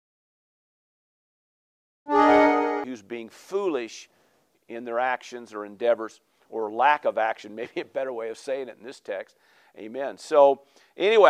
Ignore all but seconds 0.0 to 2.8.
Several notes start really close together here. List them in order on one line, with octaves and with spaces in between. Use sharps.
D4 G#4 D#5 A#4 F#5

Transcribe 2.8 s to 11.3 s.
who's being foolish in their actions or endeavors or lack of action, maybe a better way of saying it in this text. Amen. So, anyway,